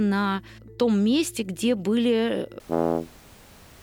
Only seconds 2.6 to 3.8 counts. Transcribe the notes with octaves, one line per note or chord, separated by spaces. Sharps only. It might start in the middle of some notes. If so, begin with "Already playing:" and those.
E2